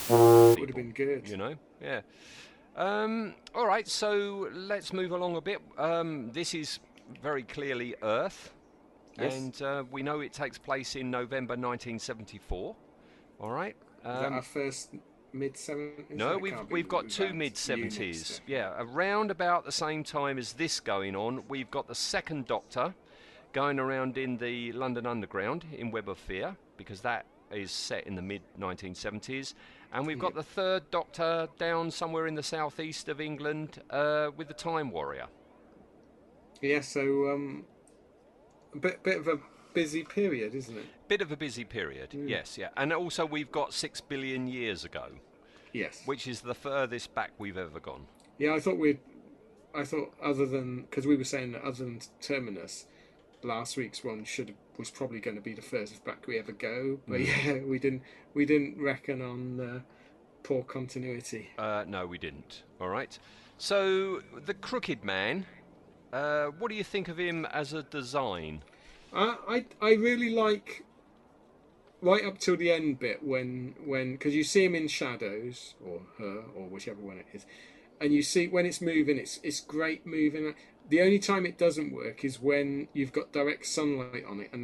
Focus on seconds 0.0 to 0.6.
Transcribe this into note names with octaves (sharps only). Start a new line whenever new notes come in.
A#2